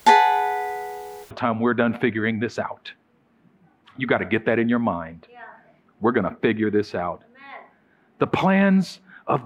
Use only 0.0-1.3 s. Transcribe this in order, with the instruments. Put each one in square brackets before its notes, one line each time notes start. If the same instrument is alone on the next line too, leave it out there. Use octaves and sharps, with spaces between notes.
[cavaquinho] G#4 B4 F#5 A5